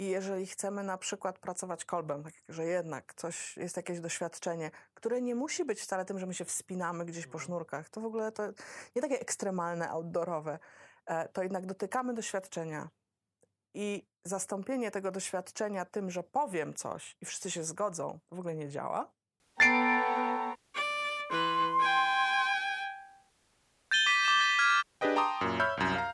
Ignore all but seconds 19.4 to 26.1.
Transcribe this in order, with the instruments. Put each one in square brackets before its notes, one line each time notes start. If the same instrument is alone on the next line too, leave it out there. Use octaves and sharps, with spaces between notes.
[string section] B3 A#5 [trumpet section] A4 C#5 G5 [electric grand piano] A6 C7 D7
[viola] D5
[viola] E3 B4 [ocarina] C6
[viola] G5 G#5
[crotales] G6 A6 D#7 G7
D6 B6 D#7
D6 E7
A6 G7
F6 G#6
[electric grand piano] D4 G4 G#4 B4 D#5 G5
G5 A5 A#5 C6 D6 D#6
F#2 A#2
C#5 E5 B5 E6 F6 G6
C2 F#2
F5 A#5